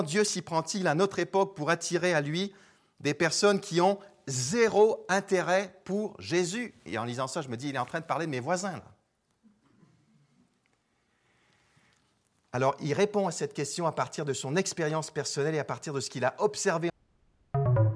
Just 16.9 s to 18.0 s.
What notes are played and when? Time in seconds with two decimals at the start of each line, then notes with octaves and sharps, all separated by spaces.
17.54 C#3
17.66 B2
17.76 A2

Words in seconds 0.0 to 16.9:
Dieu s'y prend-il à notre époque pour attirer à lui des personnes qui ont zéro intérêt pour Jésus Et en lisant ça, je me dis, il est en train de parler de mes voisins. Là. Alors, il répond à cette question à partir de son expérience personnelle et à partir de ce qu'il a observé